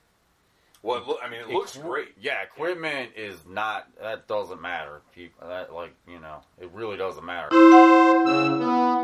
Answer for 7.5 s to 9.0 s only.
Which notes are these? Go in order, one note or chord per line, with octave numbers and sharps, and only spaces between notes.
E4 C5
F#5
C#3 E6
B3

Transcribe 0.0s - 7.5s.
well, I mean, it looks equi- great. Yeah, equipment is not. That doesn't matter. People, that like you know, it really doesn't matter.